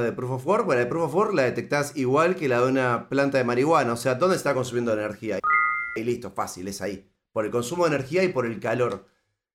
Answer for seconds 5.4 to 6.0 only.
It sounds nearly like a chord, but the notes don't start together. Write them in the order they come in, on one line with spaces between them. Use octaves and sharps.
D#6 F6 B6 C7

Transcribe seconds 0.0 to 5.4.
de proof of work. Bueno, la de proof of work la detectás igual que la de una planta de marihuana. O sea, ¿dónde está consumiendo energía?